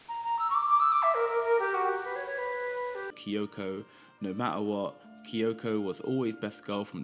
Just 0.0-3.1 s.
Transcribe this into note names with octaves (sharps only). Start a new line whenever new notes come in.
A#5
A#5
E6
C#6
D6
D6
E6
D6
E5
A#4
A#4
A#4
G4
F#4
G4
B4
C#5
C#5
B4
G4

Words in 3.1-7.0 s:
Kyoko. No matter what, Kyoko was always Best Girl from